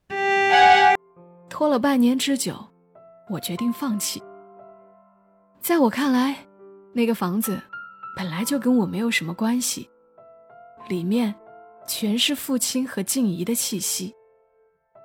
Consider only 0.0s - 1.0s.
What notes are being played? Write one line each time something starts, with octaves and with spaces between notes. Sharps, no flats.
G4
F#5 G#5